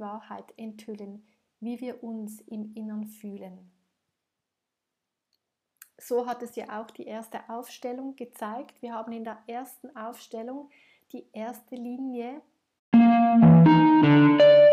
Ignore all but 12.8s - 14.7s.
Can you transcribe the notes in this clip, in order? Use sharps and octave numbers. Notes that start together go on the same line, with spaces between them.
A#3
E3
D#4
D3
D5